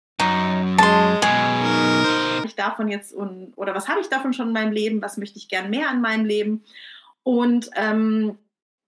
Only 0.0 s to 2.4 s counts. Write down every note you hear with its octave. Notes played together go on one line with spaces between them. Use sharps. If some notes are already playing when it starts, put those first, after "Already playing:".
F#2 D#4
G#3 A5 C6
F#2 B2 G#4
D#4 A#4
B2 C5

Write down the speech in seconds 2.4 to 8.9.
ich davon jetzt und, oder was habe ich davon schon in meinem Leben, was möchte ich gern mehr in meinem Leben. Und ähm,